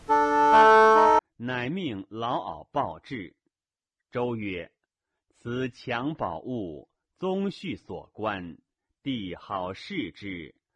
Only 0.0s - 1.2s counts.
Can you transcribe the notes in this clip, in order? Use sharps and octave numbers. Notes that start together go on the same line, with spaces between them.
D4 A4
A3
D#4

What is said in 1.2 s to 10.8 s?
乃命老媪报至。周曰：“此襁褓物，宗序所关，弟好视之，